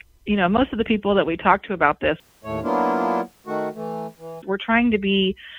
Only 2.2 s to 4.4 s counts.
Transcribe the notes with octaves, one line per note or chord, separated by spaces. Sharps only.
D#2 A2 A3 C#5
F#3 A#3 B3 D4 E4 F4
D#3 A3 F#4
E3 A3
E3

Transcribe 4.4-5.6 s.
We're trying to be